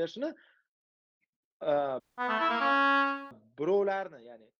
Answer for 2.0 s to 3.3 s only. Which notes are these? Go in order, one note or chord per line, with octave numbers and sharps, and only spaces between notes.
B3
A3
E4
A#3
C#4